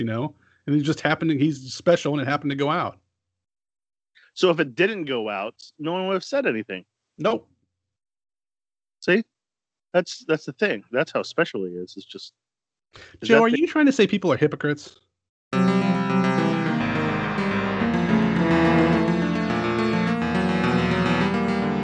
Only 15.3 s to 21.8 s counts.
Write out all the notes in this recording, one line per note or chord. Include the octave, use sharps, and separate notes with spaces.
C3 F#3
G3
F3 G3
G3
C3 F#3
C3
E3 G#3
C3
D#3 A#3
G#1
D#3
G#2
G#2
G3
G#1
G#1
E2 A#3
F3
C#3 A3
F3
E3 F3
E2
A#3
F3
A3
F3
D4
A3
A#2
A#2
A3
F3
A#3
E2
F#3
E2
B2 F3
E2
F#3
E2
G3
A#3
G3
D3